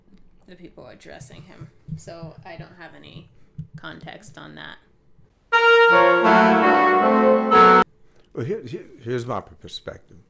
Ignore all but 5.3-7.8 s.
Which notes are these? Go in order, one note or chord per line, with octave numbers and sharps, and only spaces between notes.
A#4
F3 C#5
F#3 A3 A#3 E4 E5 F#5
G2 F#4
A3 C4
F#3 B3 A4 A#4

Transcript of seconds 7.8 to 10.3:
Well, here, here, here's my perspective.